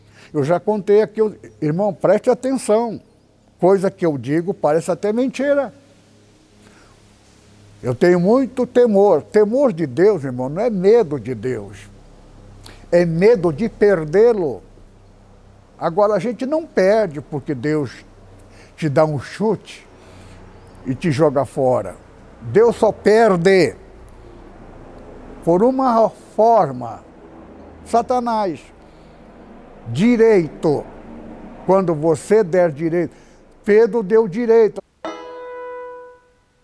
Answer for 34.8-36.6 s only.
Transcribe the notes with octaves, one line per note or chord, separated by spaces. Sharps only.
E4 G#4 B4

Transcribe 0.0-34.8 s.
Eu já contei aqui, irmão, preste atenção coisa que eu digo parece até mentira. Eu tenho muito temor. Temor de Deus, irmão, não é medo de Deus. é medo de perdê-lo. Agora a gente não perde porque Deus te dá um chute e te joga fora. Deus só perde por uma forma. Satanás, direito. Quando você der direito, Pedro deu direito